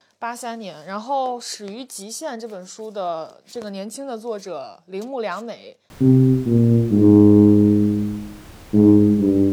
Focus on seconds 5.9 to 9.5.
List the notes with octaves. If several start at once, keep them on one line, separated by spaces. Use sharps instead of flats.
C3
A#2
G#2
G#2
G2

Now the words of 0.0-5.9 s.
八三年，然后《始于极限》这本书的这个年轻的作者铃木良美。